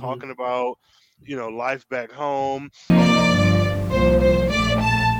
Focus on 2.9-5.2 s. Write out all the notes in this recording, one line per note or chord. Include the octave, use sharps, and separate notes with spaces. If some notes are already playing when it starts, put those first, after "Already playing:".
Already playing: F2 C3 F3 A#3 D#4
D5
G1 G2 F3
C2 A#2 F3 C5
C5
A#1 A2 A3 D5
A5